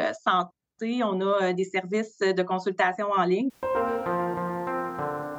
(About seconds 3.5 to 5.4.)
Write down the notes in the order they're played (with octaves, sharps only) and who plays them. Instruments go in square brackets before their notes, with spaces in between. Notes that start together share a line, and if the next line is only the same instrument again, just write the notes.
[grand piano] C5
[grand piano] A#3 A#4 [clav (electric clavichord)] C4
[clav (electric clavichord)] F3
F3
C4
D3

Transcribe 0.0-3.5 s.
Santé, on a des services de consultation en ligne.